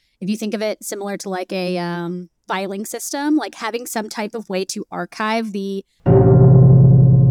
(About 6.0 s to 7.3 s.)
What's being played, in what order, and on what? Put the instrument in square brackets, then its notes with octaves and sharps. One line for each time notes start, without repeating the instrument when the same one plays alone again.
[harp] E1 A1 C3 F3 A#3 F6